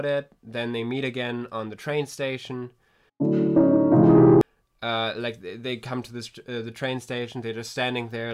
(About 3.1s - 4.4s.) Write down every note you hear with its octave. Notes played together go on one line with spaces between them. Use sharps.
D3 F#3 A3 D4 E4
C#4 D#4
C3 E3 G#3 D#4 F4
G#4
G4